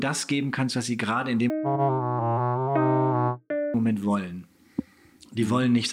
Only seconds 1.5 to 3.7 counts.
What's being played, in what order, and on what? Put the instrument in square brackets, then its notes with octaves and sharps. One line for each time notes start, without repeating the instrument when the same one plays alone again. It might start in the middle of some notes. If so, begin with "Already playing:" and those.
Already playing: [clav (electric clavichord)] D#4
[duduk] C#3
C#3
C3
B2
A#2
B2
C3
C#3
[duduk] C3 [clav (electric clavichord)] D#4
[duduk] B2
[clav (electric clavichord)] D4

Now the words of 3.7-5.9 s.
Moment wollen. Die wollen nichts